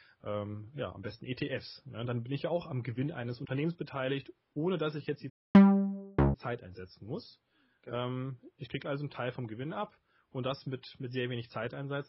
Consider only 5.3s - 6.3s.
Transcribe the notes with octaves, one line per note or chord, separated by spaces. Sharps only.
G3
C#2